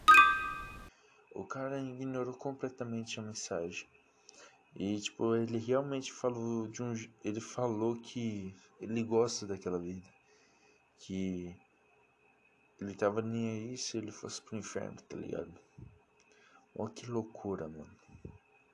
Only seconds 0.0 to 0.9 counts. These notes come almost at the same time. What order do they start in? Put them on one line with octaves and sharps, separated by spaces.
D#6 G6 D#7 D6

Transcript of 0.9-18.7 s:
o cara ignorou completamente a mensagem. E tipo, ele realmente falou de um ele falou que ele gosta daquela vida, que ele tava nem aí se ele fosse pro inferno, tá ligado? Olha que loucura, mano.